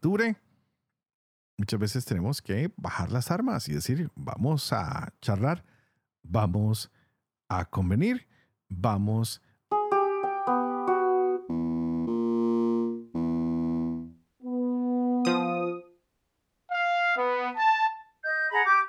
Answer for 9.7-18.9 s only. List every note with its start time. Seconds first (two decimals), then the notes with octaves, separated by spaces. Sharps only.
9.71 G#4
9.91 G4
10.23 G5
10.47 B3
10.87 F#4
11.49 E2
12.07 A#2
13.15 E2
14.43 B3
15.25 F3 D#6
16.71 F5
17.17 B3
17.56 A5
18.22 D#5 G6
18.51 G#4 F#5 A#5 B5
18.65 G4 D6 G6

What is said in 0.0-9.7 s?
dure, muchas veces tenemos que bajar las armas y decir, vamos a charlar, vamos a convenir, vamos